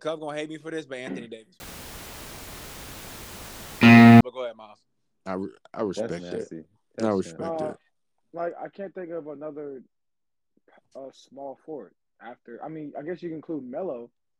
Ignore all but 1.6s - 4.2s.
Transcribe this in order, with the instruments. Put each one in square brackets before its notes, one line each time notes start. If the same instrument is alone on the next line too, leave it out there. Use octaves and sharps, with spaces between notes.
[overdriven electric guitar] A#2